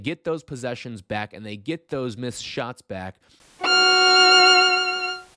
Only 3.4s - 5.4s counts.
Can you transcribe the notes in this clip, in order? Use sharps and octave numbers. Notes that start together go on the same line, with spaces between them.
F#4 F6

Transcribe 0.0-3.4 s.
get those possessions back and they get those missed shots back